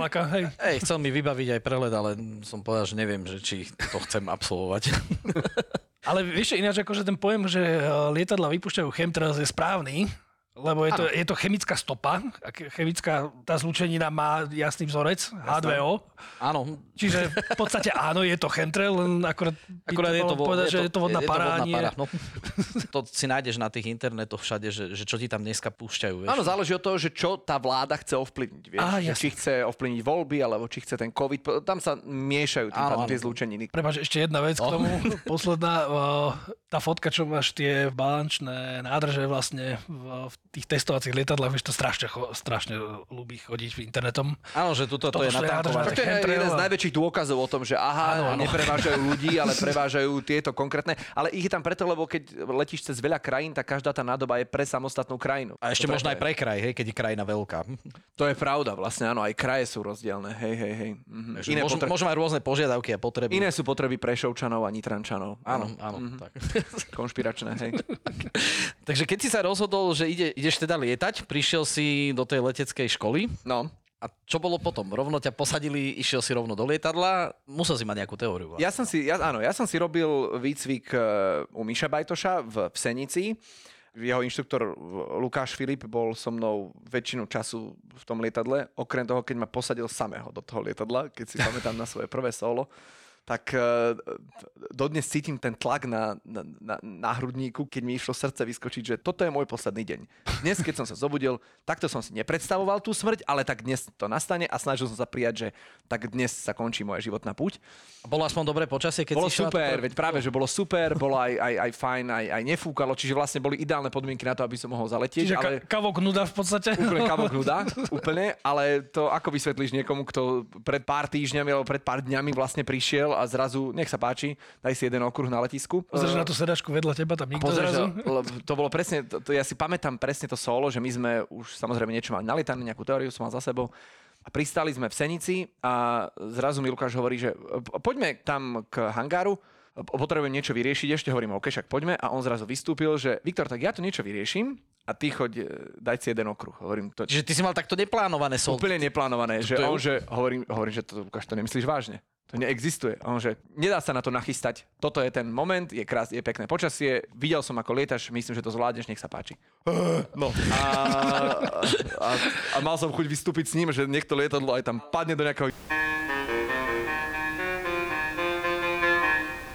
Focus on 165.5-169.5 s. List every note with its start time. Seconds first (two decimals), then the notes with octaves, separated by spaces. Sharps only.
165.70 D#3
166.09 C#3
166.28 A#2
166.48 C3
166.67 A#2
166.86 D#3
167.13 D#3
167.38 F#3
167.64 F3
167.90 D#3
168.17 F3
168.43 F3
168.62 F3
168.82 F3
169.02 D#3